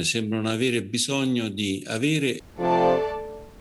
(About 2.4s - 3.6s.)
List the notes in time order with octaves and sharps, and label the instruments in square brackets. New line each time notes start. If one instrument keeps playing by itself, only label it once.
[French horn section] C3 F3 [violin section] A3 D4 A4 D5 A5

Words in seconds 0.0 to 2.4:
sembrano avere bisogno di avere